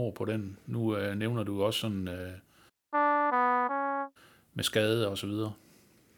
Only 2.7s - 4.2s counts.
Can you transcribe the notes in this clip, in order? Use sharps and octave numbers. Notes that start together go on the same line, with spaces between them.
D4
B3
C#4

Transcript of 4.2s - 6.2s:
med skade og så videre.